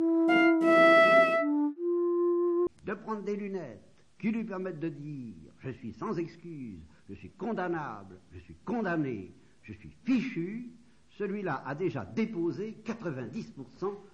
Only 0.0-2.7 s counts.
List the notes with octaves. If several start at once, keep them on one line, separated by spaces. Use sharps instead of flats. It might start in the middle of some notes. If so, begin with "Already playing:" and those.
Already playing: E4
F5
E5
D4
F4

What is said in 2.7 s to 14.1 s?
de prendre des lunettes qui lui permettent de dire je suis sans excuse, je suis condamnable, je suis condamné, je suis fichu, celui-là a déjà déposé 90%